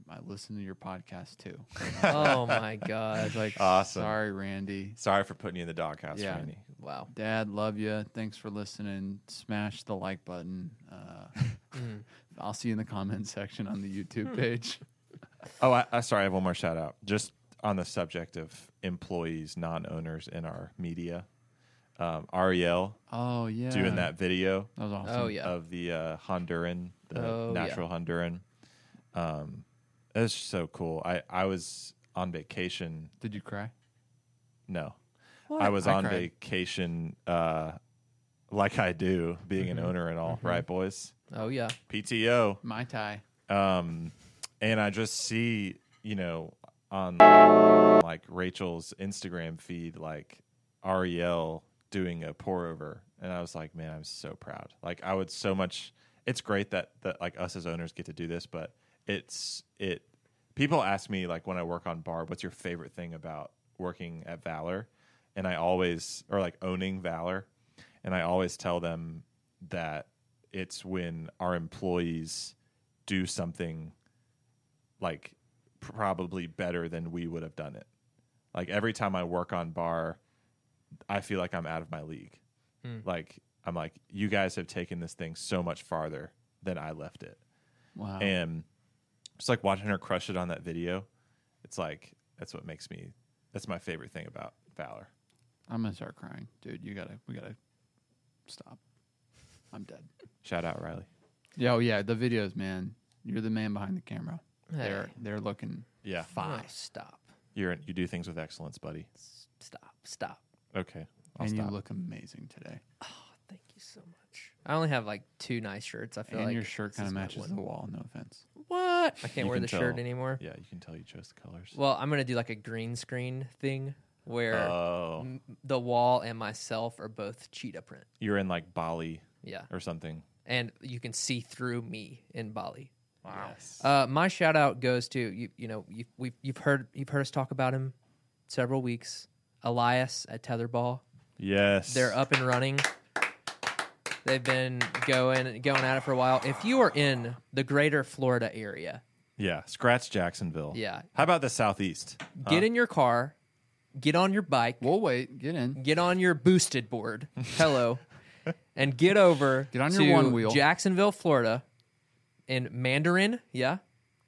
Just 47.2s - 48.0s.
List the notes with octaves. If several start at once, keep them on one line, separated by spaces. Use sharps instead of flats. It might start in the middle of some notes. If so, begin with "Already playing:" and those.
Already playing: C3 F#3 A3 D#4 E5 G#5